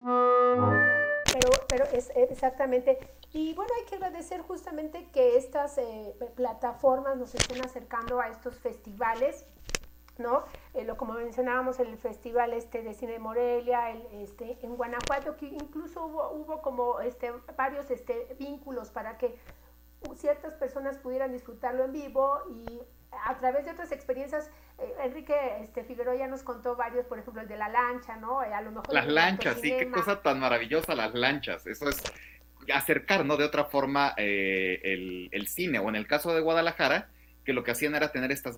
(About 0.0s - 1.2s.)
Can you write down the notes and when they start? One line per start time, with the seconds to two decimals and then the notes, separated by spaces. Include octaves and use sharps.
0.04 B3
0.55 G#2
0.70 D5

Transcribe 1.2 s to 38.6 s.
pero, pero es exactamente. Y bueno, hay que agradecer justamente que estas eh, plataformas nos estén acercando a estos festivales, ¿no? Eh, lo, como mencionábamos, el festival este de cine de Morelia, el, este, en Guanajuato, que incluso hubo, hubo como este, varios este, vínculos para que ciertas personas pudieran disfrutarlo en vivo y a través de otras experiencias, eh, Enrique este, Figueroa ya nos contó varios, por ejemplo, el de la lancha, ¿no? Eh, a lo mejor... Las lanchas, sí, qué cosa tan maravillosa las lanchas. Eso es acercar, ¿no? De otra forma eh, el, el, cine, o en el caso de Guadalajara, que lo que hacían era tener estas